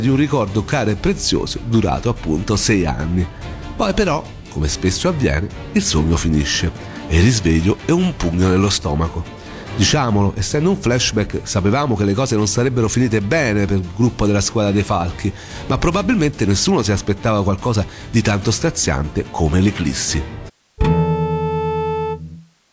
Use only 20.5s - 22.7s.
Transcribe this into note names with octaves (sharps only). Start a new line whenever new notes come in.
E2 D#3 A4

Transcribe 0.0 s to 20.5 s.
di un ricordo caro e prezioso durato appunto sei anni. Poi però, come spesso avviene, il sogno finisce e il risveglio è un pugno nello stomaco. Diciamolo, essendo un flashback, sapevamo che le cose non sarebbero finite bene per il gruppo della squadra dei falchi, ma probabilmente nessuno si aspettava qualcosa di tanto straziante come l'eclissi.